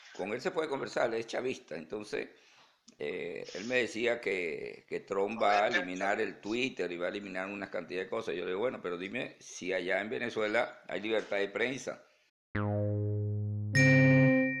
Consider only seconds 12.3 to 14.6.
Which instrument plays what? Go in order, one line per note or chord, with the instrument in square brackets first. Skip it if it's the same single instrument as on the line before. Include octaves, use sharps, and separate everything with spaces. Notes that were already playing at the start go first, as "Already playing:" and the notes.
[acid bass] G#2
[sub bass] C#3 [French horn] C4 [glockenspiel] A#6 D7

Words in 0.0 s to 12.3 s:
con él se puede conversar, es chavista, entonces eh, él me decía que, que Trump va a eliminar el Twitter y va a eliminar una cantidad de cosas. Yo le digo, bueno, pero dime si allá en Venezuela hay libertad de prensa.